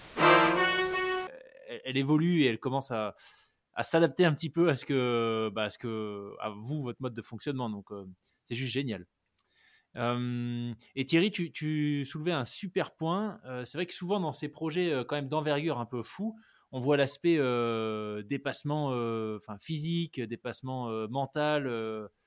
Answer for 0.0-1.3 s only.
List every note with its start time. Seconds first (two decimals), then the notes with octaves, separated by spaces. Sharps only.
0.17 D#3 F3 E4 C5 D5
0.54 F#4
0.92 F#4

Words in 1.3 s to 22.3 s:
elle, évolue et elle commence à, s'adapter un petit peu à ce que, bah, à ce que, à vous, votre mode de fonctionnement. Donc, euh, c'est juste génial. Euh, et Thierry, tu, tu, soulevais un super point. Euh, c'est vrai que souvent dans ces projets quand même d'envergure un peu fou, on voit l'aspect dépassement enfin physique, dépassement mental,